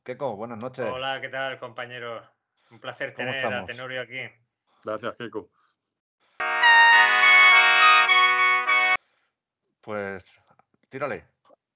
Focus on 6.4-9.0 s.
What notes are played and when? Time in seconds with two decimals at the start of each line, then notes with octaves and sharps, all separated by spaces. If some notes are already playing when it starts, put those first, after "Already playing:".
Already playing: A#3 D#4 F#4
6.61 A#5
6.90 G#3 B3 F#4
7.19 C#6
7.48 A#3 D#4 F#4
7.78 D#6
8.07 B3 F#4 C#6
8.36 C#6
8.65 B3 D#4 F#4 C#6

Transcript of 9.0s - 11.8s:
Pues tírale.